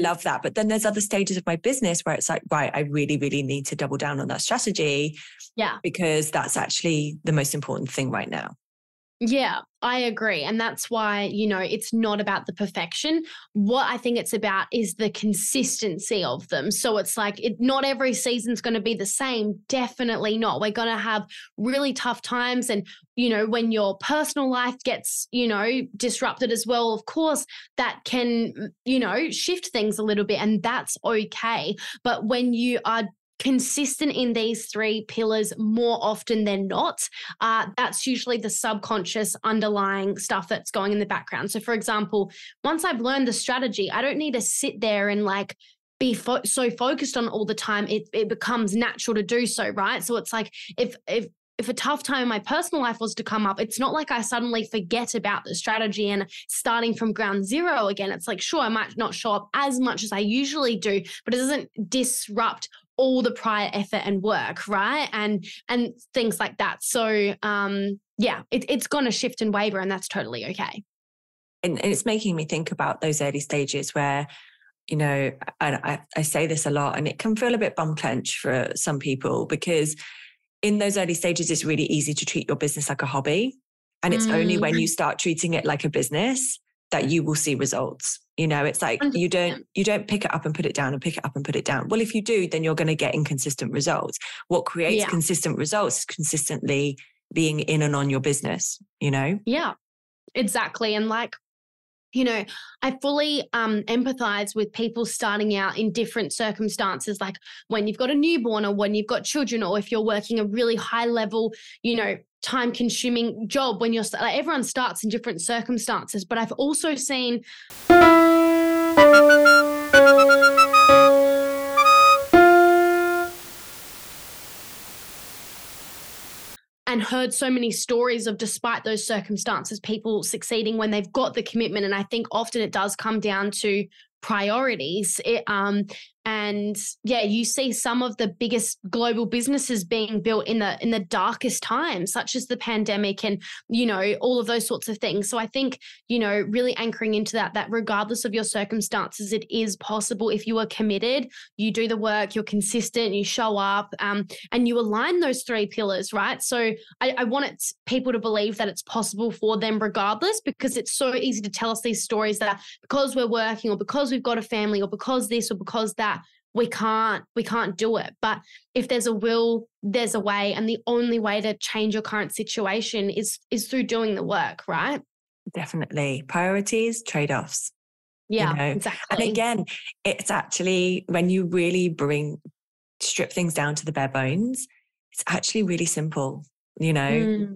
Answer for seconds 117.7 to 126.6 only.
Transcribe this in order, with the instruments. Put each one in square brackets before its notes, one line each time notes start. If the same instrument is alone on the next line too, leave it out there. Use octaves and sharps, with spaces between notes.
[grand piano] F4
E4
[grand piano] D4 [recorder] B5
[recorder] F6
F#6
F6
[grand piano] C#4 [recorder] F#6
[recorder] F6
E6
F6
F6
E6
D#6
[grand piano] C#4
[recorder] D6
D#6
[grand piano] F4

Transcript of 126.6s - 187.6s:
and heard so many stories of despite those circumstances people succeeding when they've got the commitment and i think often it does come down to priorities. It, um, and yeah, you see some of the biggest global businesses being built in the in the darkest times, such as the pandemic, and you know all of those sorts of things. So I think you know really anchoring into that that regardless of your circumstances, it is possible if you are committed, you do the work, you're consistent, you show up, um, and you align those three pillars, right? So I, I want it, people to believe that it's possible for them regardless, because it's so easy to tell us these stories that because we're working or because we've got a family or because this or because that we can't we can't do it. But if there's a will there's a way. And the only way to change your current situation is is through doing the work right definitely priorities trade-offs yeah you know? exactly and again it's actually when you really bring strip things down to the bare bones it's actually really simple you know mm.